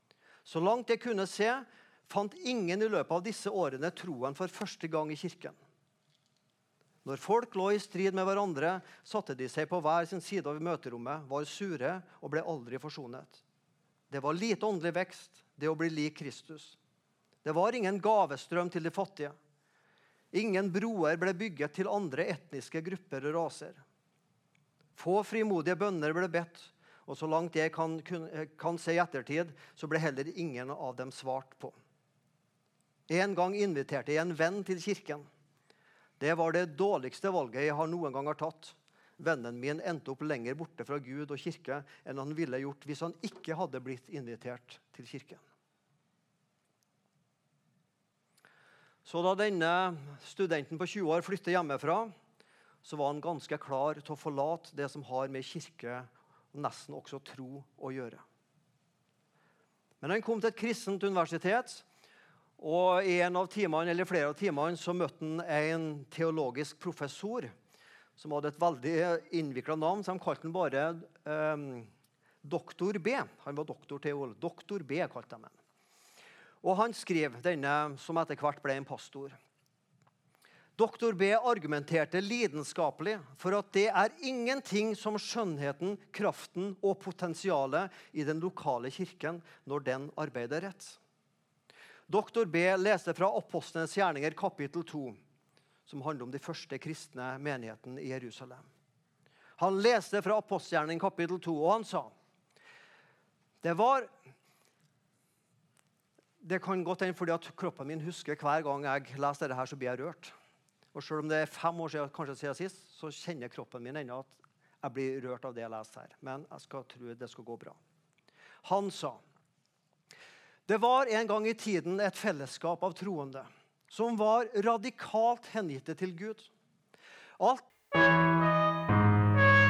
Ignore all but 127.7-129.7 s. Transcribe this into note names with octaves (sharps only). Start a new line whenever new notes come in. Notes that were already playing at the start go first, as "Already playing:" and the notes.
E3 C#5
D#5
G#2
C#5